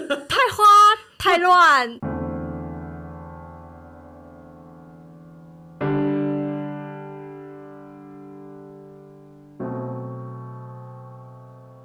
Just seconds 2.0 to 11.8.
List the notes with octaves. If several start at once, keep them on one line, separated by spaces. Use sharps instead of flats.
E2 D3 A3 C4 E4
D3 G3 D4
B2 F#3 A3 C4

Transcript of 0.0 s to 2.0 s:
太花、太乱。